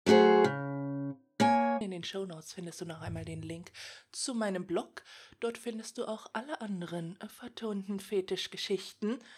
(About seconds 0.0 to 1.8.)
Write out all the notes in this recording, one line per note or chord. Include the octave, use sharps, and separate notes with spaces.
F#3 A3 F#4 G#4 C5
C#3
A#3 C#5 G#5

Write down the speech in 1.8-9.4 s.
in den Show Notes findest du noch einmal den Link zu meinem Blog. Dort findest du auch alle anderen vertonten Fetischgeschichten